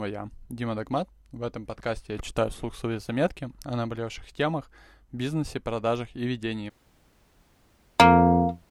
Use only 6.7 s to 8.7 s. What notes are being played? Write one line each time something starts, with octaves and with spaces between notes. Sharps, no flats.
F2 A#3